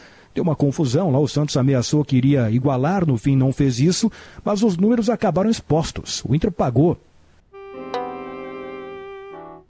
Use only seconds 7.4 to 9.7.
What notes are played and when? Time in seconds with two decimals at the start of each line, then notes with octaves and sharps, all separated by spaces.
7.54 G4
7.75 E2 G#2 C4
7.94 B3
9.32 E3 D4 F#4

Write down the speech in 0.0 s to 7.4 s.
Deu uma confusão lá, o Santos ameaçou que iria igualar, no fim não fez isso, mas os números acabaram expostos. O Inter pagou